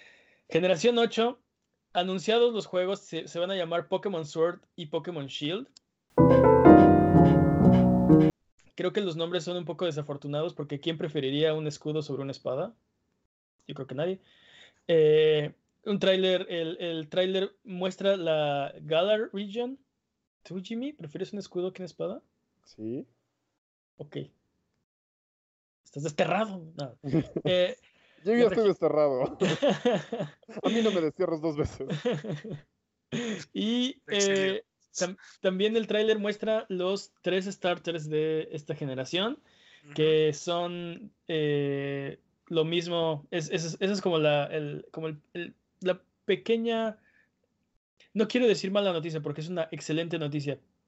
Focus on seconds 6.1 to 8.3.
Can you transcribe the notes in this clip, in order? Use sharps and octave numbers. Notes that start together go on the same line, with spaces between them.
E2 C3 E3 B4
C5
A4 B4
G#1 F#2 D#3 G3 B3 D#4 F4
F1 D#2 C#3 F3
B1 B2 F#3
D#3 F#3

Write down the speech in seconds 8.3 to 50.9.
Creo que los nombres son un poco desafortunados porque ¿quién preferiría un escudo sobre una espada? Yo creo que nadie. Eh, un tráiler, el, el tráiler muestra la Galar Region. ¿Tú, Jimmy, prefieres un escudo que una espada? Sí. Ok. Estás desterrado. Eh, Yo ya estoy desterrado. A mí no me destierras dos veces. y eh, también el tráiler muestra los tres starters de esta generación, que son eh, lo mismo. Esa es, como la, como la pequeña... No quiero decir mala noticia porque es una excelente noticia,